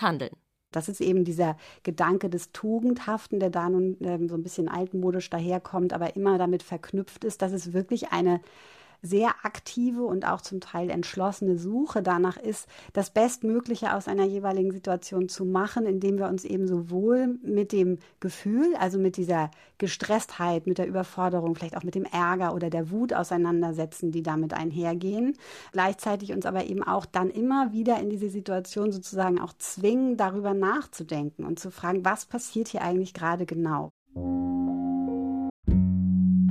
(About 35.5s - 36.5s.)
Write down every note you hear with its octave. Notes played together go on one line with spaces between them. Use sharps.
F#2 F#3